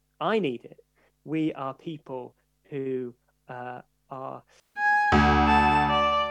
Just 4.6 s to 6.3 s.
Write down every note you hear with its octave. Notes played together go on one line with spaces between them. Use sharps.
G#5
D2
A5
D5